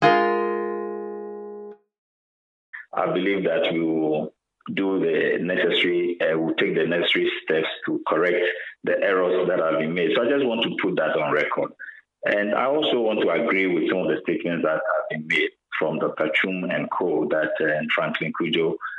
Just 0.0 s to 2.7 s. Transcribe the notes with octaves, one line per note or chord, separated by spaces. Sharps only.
G#3 F4 A#4